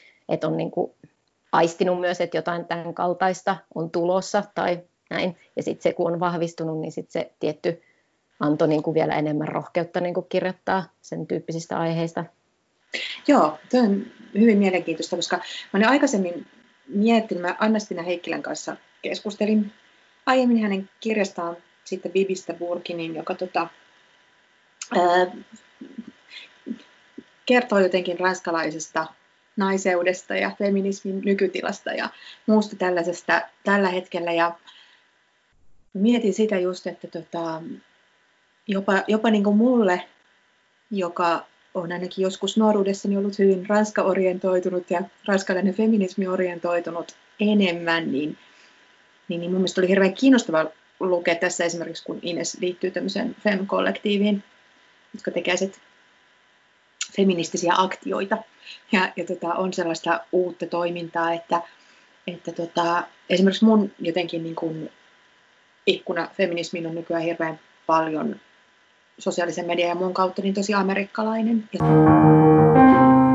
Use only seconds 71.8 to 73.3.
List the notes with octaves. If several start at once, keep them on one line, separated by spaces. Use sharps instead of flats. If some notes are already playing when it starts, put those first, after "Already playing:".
Already playing: D#2
D#3
D#2
D#3
D#3
D#2
C4
C3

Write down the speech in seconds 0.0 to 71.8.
että on niin kuin aistinut myös, että jotain tämän kaltaista on tulossa tai näin. Ja sitten se, kun on vahvistunut, niin sitten se tietty antoi niin kuin vielä enemmän rohkeutta niin kuin kirjoittaa sen tyyppisistä aiheista. Joo, tuo on hyvin mielenkiintoista, koska mä olen aikaisemmin miettinyt, mä Anna-Stina Heikkilän kanssa keskustelin aiemmin hänen kirjastaan sitten Bibistä Burkinin, joka tota, kertoo jotenkin ranskalaisesta naiseudesta ja feminismin nykytilasta ja muusta tällaisesta tällä hetkellä. Ja mietin sitä just, että tota, jopa, jopa niin kuin mulle, joka on ainakin joskus nuoruudessani ollut hyvin ranska-orientoitunut ja ranskalainen feminismi orientoitunut enemmän, niin, niin, niin mun mielestä oli hirveän kiinnostava lukea tässä esimerkiksi, kun Ines liittyy tämmöiseen FEM-kollektiiviin, jotka tekee sit feministisiä aktioita. Ja, ja tota, on sellaista uutta toimintaa, että, että tota, esimerkiksi mun jotenkin niin kuin ikkuna feminismiin on nykyään hirveän paljon sosiaalisen median ja muun kautta niin tosi amerikkalainen ja